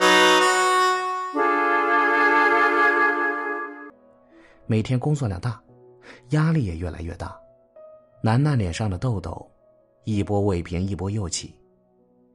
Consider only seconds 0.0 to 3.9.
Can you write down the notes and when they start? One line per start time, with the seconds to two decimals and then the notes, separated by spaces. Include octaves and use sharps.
0.01 F#3 D#4 B4
0.40 F#4
1.35 D4 F4 G#4 A4